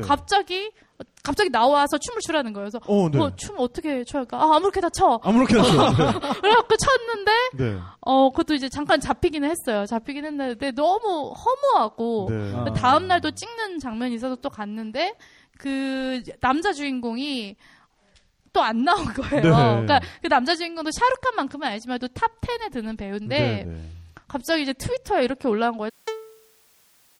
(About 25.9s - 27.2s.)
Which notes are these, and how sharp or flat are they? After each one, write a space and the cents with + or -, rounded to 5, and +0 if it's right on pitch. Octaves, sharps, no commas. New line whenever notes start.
A4 +5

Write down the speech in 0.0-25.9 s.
갑자기, 갑자기 나와서 춤을 추라는 거예요. 그래서, 어, 네. 어, 춤 어떻게 춰야 할까? 아, 아무렇게나 쳐. 아무렇게나 써. 그래갖고 쳤는데, 네. 어, 그것도 이제 잠깐 잡히기는 했어요. 잡히긴 했는데, 너무 허무하고, 네. 아. 다음 날도 찍는 장면이 있어서 또 갔는데 그 남자 주인공이 또 안 나온 거예요. 네. 그러니까 그 남자 주인공도 샤루칸만큼은 아니지만 또탑 10에 드는 배우인데 네, 네. 갑자기 이제 트위터에 이렇게 올라온 거예요.